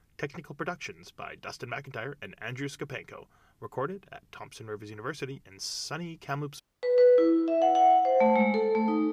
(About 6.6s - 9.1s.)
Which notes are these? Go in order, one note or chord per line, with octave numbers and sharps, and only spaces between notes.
B4
B4
E4
E5
F#5
F#5
C5
A3
G#3
A4
A3
D#4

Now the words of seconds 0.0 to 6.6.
Technical productions by Dustin McIntyre and Andrew Skapenko. Recorded at Thompson Rivers University in sunny Kamloops,